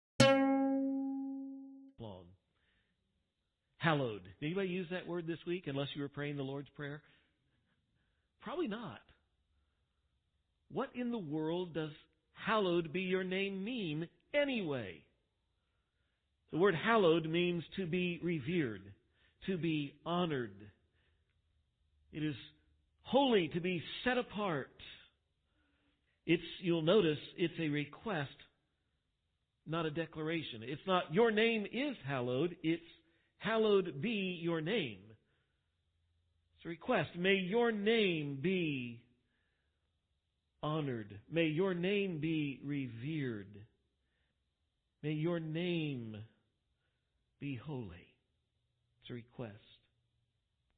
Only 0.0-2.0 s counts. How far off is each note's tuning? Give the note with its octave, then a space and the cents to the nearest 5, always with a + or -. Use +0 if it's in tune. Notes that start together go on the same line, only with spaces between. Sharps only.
C#4 -40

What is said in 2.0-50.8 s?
long. Hallowed. Did anybody use that word this week unless you were praying the Lord's Prayer? Probably not. what in the world does hallowed be your name mean anyway? The word hallowed means to be revered, to be honored. It is holy, to be set apart. It's, you'll notice, it's a request, not a declaration. It's not, your name is hallowed, it's, hallowed be your name. It's a request. May your name be honored. May your name be revered. May your name be holy. It's a request.